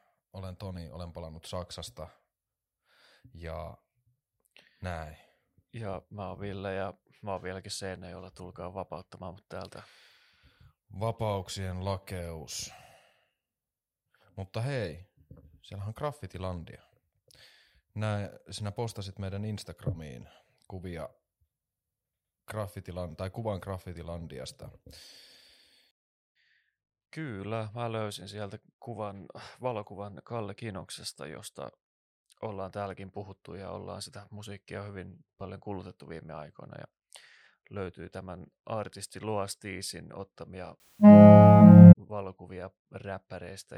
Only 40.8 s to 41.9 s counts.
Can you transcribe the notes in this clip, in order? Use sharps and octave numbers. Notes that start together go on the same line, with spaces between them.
G#2 F3 G#3
G#2 F3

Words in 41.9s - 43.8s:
valokuvia räppäreistä